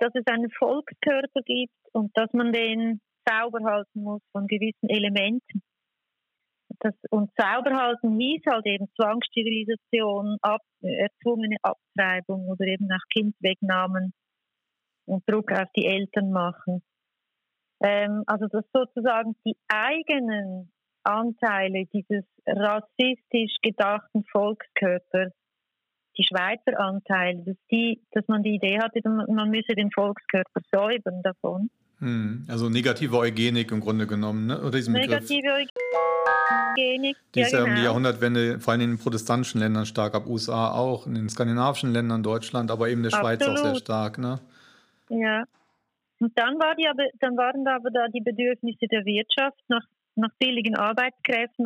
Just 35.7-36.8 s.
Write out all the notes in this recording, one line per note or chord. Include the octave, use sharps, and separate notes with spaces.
B4 C7
B4 C5 E5 G#5 C#6
G5 A#5 D#6 G6 G#6
A#3 G5 G#6 A#6